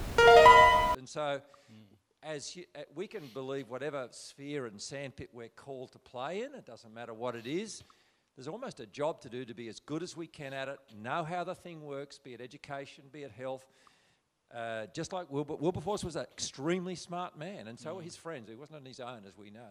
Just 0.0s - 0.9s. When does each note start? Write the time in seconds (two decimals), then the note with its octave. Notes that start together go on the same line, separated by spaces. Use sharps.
0.18 A#4
0.27 F5
0.37 D#5
0.46 B5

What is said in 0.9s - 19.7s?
And so, as hu- uh, we can believe whatever sphere and sandpit we're called to play in, it doesn't matter what it is. There's almost a job to do to be as good as we can at it, know how the thing works, be it education, be it health. Uh, just like Wilber, Wilberforce was an extremely smart man, and so were his friends. He wasn't on his own, as we know.